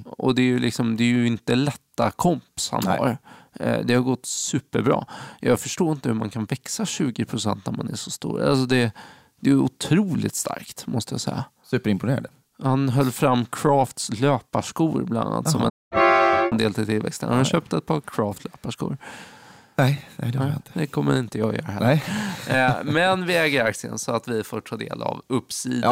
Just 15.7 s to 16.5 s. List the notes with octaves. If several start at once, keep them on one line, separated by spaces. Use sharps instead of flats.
F4 G4 C#5 E5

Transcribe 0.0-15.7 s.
Och det är, ju liksom, det är ju inte lätta komps han Nej. har. Eh, Det har gått superbra. Jag förstår inte hur man kan växa 20% när man är så stor. Alltså det, det är otroligt starkt måste jag säga. Superimponerande. Han höll fram Crafts löparskor bland annat som Jaha.